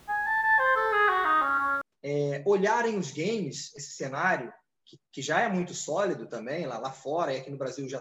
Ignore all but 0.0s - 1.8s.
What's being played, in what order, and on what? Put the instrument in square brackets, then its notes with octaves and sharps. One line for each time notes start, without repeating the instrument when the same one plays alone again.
[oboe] G#5
A5
A5
C5
A4
G#4
F#4
D#4
C#4
C#4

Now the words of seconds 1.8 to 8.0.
é, olharem os games, esse cenário, que, que, já é muito sólido também, lá, lá fora e aqui no Brasil já